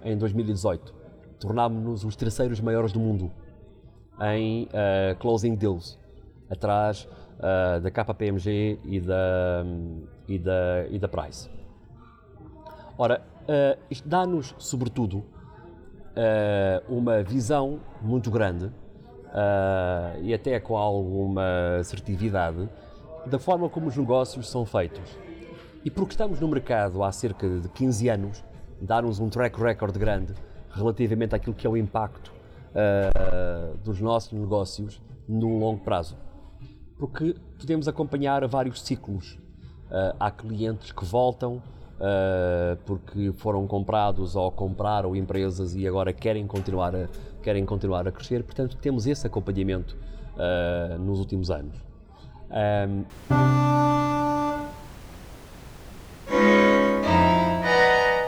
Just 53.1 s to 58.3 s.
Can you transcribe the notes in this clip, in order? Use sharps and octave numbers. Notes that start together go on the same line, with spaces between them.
C3 D4
G#3 C#4 D#4 F4 B4 C#5
F2 D#4 E4
B4 D5 D#5 F#5 G#5 A#5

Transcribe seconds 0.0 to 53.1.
em 2018, tornámos-nos os terceiros maiores do mundo em ah, closing deals, atrás ah, da KPMG e da, e da, e da Price. Ora, ah, isto dá-nos, sobretudo, uma visão muito grande e até com alguma assertividade da forma como os negócios são feitos. E porque estamos no mercado há cerca de 15 anos, dar-nos um track record grande relativamente àquilo que é o impacto ah, dos nossos negócios no longo prazo. Porque podemos acompanhar vários ciclos. Ah, há clientes que voltam ah, porque foram comprados ou compraram empresas e agora querem continuar a, querem continuar a crescer. Portanto, temos esse acompanhamento nos últimos anos. Um,